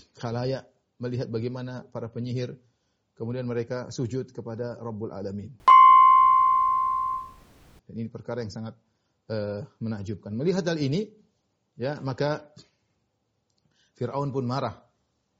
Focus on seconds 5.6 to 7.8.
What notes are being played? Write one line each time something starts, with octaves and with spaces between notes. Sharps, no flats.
C6 C#6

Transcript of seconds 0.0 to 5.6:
khalayak melihat bagaimana para penyihir kemudian mereka sujud kepada Rabbul Alamin.